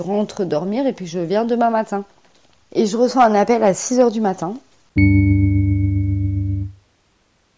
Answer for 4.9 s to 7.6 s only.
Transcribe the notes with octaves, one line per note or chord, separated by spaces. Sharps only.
D2 G2 D4 C#7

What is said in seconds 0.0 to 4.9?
rentre dormir et puis je viens demain matin. Et je reçois un appel à 6 heures du matin